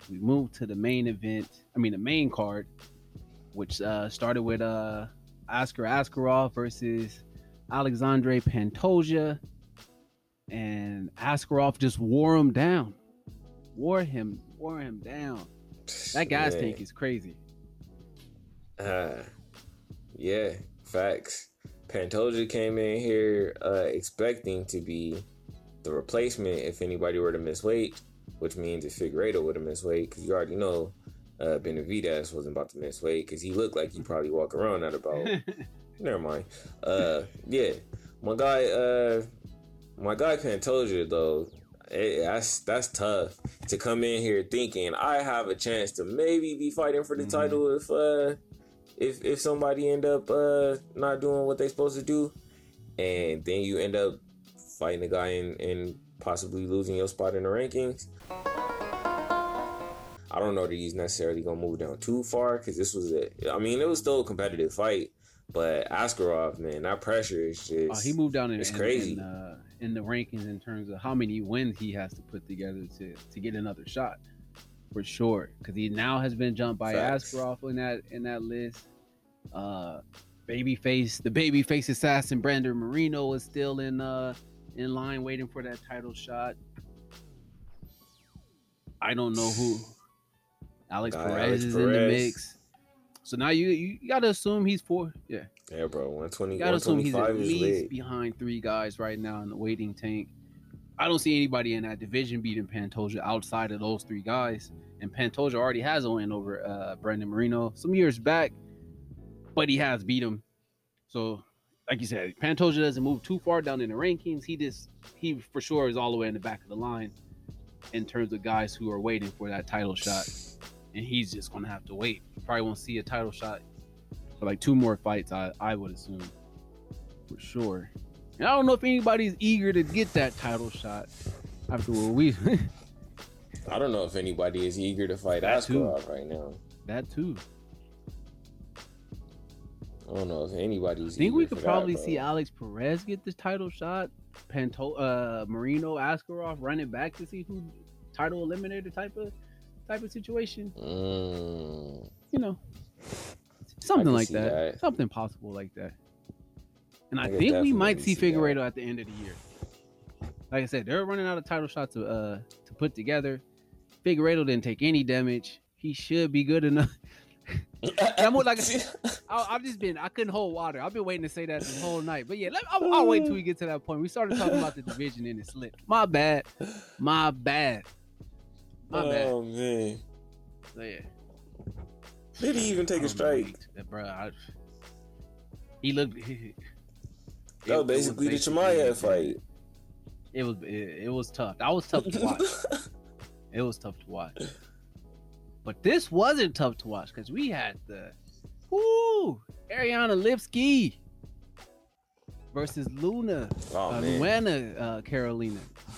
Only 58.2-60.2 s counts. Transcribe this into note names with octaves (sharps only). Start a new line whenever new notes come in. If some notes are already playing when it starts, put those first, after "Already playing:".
F#3
C#5
B3 D#4 B4
A#4
G#3 G#4
F#4
B3 D#4 F4
D#4
G#3 F4
B3 D#4
F3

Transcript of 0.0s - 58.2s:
We moved to the main event. I mean, the main card, which uh, started with uh, Askar Askarov versus Alexandre Pantoja, and Askarov just wore him down. Wore him, wore him down. That guy's Man. tank is crazy. Uh, yeah, facts. Pantoja came in here uh, expecting to be the replacement if anybody were to miss weight, which means if Figueiredo would have missed weight, because you already know uh, Benavidez wasn't about to miss weight because he looked like he probably walk around at about. never mind. Uh, yeah, my guy, uh, my guy Pantoja though, eh, that's that's tough to come in here thinking I have a chance to maybe be fighting for the Mhm. title if uh if if somebody end up uh not doing what they're supposed to do, and then you end up fighting a guy and, and possibly losing your spot in the rankings.